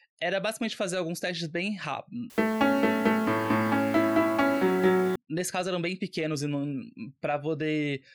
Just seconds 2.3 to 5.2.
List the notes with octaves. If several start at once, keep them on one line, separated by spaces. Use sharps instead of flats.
A3
C#4
A3
A3
A2
A2
C#4
E4
E4
C#4
F#3
F#3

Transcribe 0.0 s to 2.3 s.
era basicamente fazer alguns testes bem rápidos.